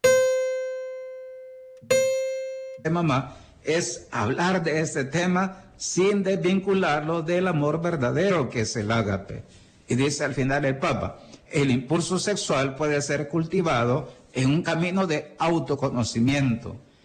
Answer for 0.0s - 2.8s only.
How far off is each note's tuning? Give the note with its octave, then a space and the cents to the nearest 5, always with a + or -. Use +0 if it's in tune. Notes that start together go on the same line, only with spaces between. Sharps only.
C5 -20
C5 +10